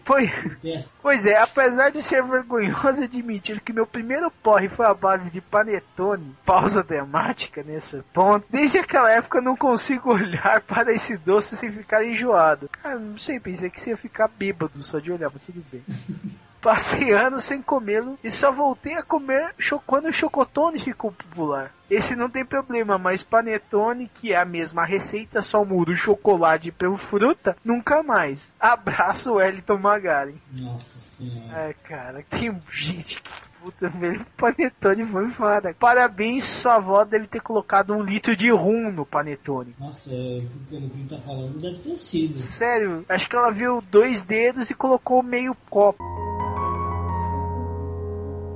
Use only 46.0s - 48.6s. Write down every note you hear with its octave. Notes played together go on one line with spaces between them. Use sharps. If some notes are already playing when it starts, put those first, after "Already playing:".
Already playing: F2 F3 A#5 B5
G#3 A#5
F2 B5
C#6
F3
C#6
F2
B5
G#3 A#5
C#3
B3
C#3
G#3
C#3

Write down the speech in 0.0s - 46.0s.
Foi. Pois é, apesar de ser vergonhoso admitir que meu primeiro porre foi a base de panetone, pausa dramática nesse ponto, desde aquela época eu não consigo olhar para esse doce sem ficar enjoado. Cara, não sei, pensei que você ia ficar bêbado só de olhar, mas tudo bem. Passei anos sem comê-lo e só voltei a comer quando o chocotone ficou popular. Esse não tem problema, mas panetone, que é a mesma receita, só muda o chocolate pelo fruta, nunca mais. Abraço, Wellington Magaren. Nossa senhora. É, cara, tem gente que Puta, velho, o panetone foi foda. Parabéns, sua avó deve ter colocado um litro de rum no panetone. Nossa, é, pelo que ele tá falando, deve ter sido. Sério, acho que ela viu dois dedos e colocou meio copo.